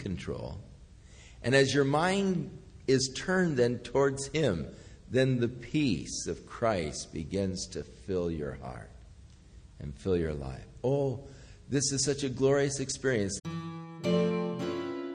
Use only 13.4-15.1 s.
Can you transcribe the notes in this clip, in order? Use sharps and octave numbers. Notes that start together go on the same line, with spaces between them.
E3
C3 F3 A3 C4 F4 D5
C4 C#4 E4 F4 B4